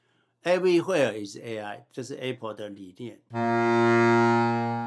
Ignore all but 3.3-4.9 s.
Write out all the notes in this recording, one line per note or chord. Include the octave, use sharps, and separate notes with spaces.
A#2